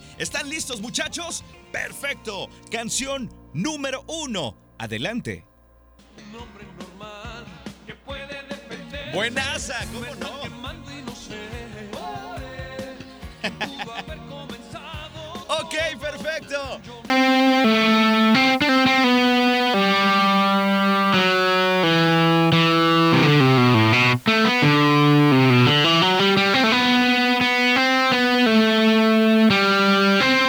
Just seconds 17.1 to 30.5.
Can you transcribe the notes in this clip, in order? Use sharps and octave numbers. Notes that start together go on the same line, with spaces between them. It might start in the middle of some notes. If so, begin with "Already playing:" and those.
Already playing: C4
A3
C4
D4
C4
C4
B3
G3
F#3
E3
E3
C3
D3
C3
B2
A2
B2
A3
B3
D3
C3
B2
D3
E3
F#3
G3
G3
C4
A3
B3
B3
C4
B3
A3
G3
C4